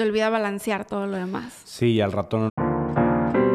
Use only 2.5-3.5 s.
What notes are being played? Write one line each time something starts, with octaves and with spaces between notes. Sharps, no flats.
D#2 D3 F3 A#3
D#2 C#3 F3 A#3 D4
B2 G3 C4